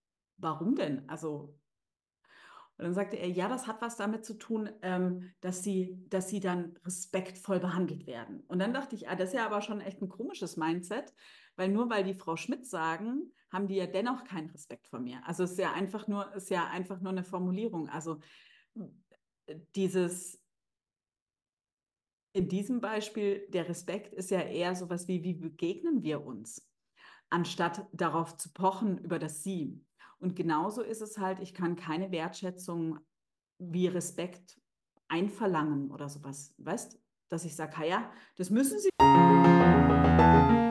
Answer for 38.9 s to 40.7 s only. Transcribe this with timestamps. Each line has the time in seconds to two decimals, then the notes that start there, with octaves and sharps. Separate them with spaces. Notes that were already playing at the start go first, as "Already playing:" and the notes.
39.00 C#3 A#5
39.15 F3
39.29 C#3
39.44 F3
39.60 E2
39.74 C#3
39.90 E2
40.04 E2
40.19 E3 A5
40.33 C#3
40.49 A#3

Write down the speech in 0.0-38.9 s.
warum denn? Also, und dann sagte er, ja, das hat was damit zu tun, ähm, dass, sie, dass sie dann respektvoll behandelt werden. Und dann dachte ich, ah, das ist ja aber schon echt ein komisches Mindset, weil nur weil die Frau Schmidt sagen, haben die ja dennoch keinen Respekt vor mir. Also es ist ja einfach nur, ist ja einfach nur eine Formulierung. Also dieses in diesem Beispiel, der Respekt ist ja eher sowas wie, wie begegnen wir uns, anstatt darauf zu pochen über das Sie. Und genauso ist es halt, ich kann keine Wertschätzung wie Respekt einverlangen oder sowas, weißt dass ich sage, ja, das müssen Sie